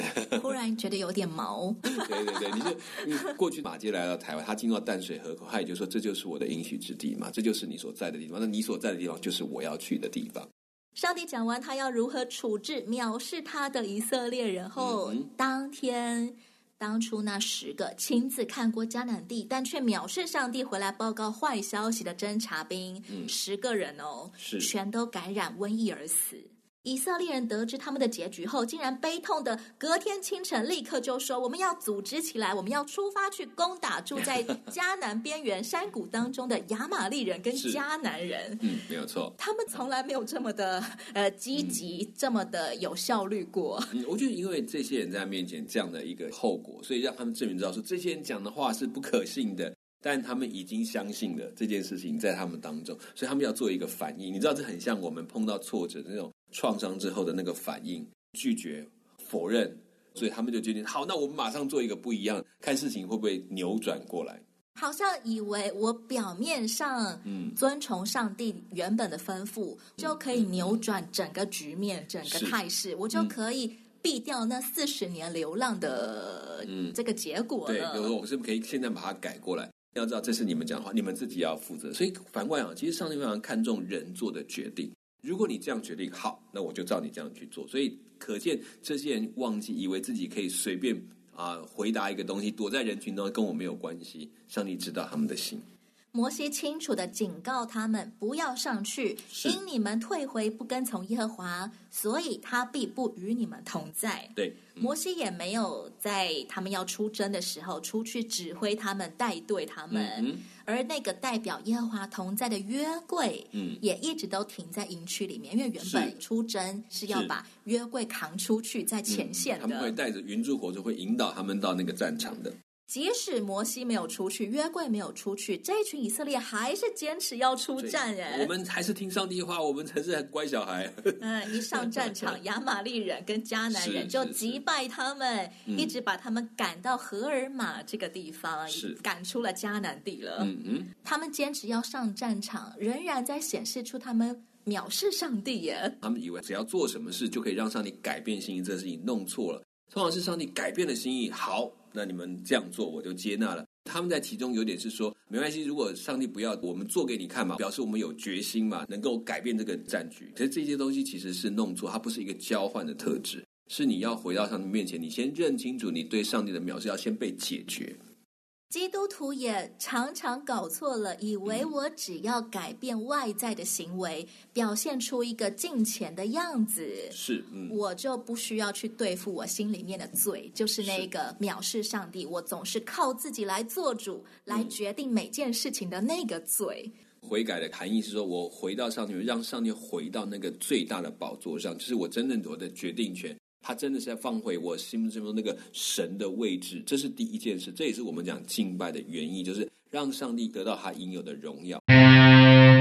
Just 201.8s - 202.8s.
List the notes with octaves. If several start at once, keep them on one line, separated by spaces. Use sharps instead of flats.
C3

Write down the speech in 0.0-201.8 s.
突然觉得有点毛。对对对，你就你过去马街来到台湾，他进到淡水河口，他也就说这就是我的应许之地嘛，这就是你所在的地方。那你所在的地方就是我要去的地方。上帝讲完他要如何处置藐视他的以色列人后，当天当初那十个亲自看过迦南地，但却藐视上帝回来报告坏消息的侦察兵，嗯，十个人哦，是。全都感染瘟疫而死。以色列人得知他们的结局后，竟然悲痛的隔天清晨立刻就说：“我们要组织起来，我们要出发去攻打住在 迦南边缘山谷当中的亚玛力人跟迦南人。”嗯，没有错，他们从来没有这么的呃积极，嗯、这么的有效率过。嗯，我觉得因为这些人在他面前这样的一个后果，所以让他们证明知道说这些人讲的话是不可信的。但他们已经相信了这件事情在他们当中，所以他们要做一个反应。你知道，这很像我们碰到挫折那种。创伤之后的那个反应，拒绝、否认，所以他们就决定：好，那我们马上做一个不一样，看事情会不会扭转过来。好像以为我表面上嗯遵从上帝原本的吩咐，嗯、就可以扭转整个局面、嗯、整个态势，我就可以避掉那四十年流浪的嗯这个结果了。对，比如说我是不是可以现在把它改过来？要知道这是你们讲的话，你们自己要负责。所以反过来讲，其实上帝非常看重人做的决定。如果你这样决定好，那我就照你这样去做。所以可见这些人忘记，以为自己可以随便啊、回答一个东西，躲在人群中跟我没有关系。上帝知道他们的心。摩西清楚的警告他们不要上去，因你们退回不跟从耶和华，所以他必不与你们同在。对，嗯、摩西也没有在他们要出征的时候出去指挥他们带队他们，嗯、而那个代表耶和华同在的约柜，嗯，也一直都停在营区里面，因为原本出征是要把约柜扛出去在前线的，嗯、他们会带着云柱火柱会引导他们到那个战场的。即使摩西没有出去，约柜没有出去，这一群以色列还是坚持要出战。哎，我们还是听上帝话，我们才是乖小孩。嗯，一上战场， 亚玛力人跟迦南人就击败他们，一直把他们赶到荷尔玛这个地方，是赶出了迦南地了。嗯嗯，他们坚持要上战场，仍然在显示出他们藐视上帝耶。他们以为只要做什么事就可以让上帝改变心意，这事情弄错了。通常是上帝改变了心意，好。那你们这样做，我就接纳了。他们在其中有点是说，没关系，如果上帝不要，我们做给你看嘛，表示我们有决心嘛，能够改变这个战局。可是这些东西其实是弄错，它不是一个交换的特质，是你要回到上帝面前，你先认清楚你对上帝的藐视要先被解决。基督徒也常常搞错了，以为我只要改变外在的行为，嗯、表现出一个敬虔的样子，是，嗯，我就不需要去对付我心里面的罪，就是那个藐视上帝，我总是靠自己来做主，来决定每件事情的那个罪。悔改的含义是说，我回到上帝，让上帝回到那个最大的宝座上，就是我真正我的决定权。他真的是在放回我心目中那个神的位置，这是第一件事，这也是我们讲敬拜的原意，就是让上帝得到他应有的荣耀。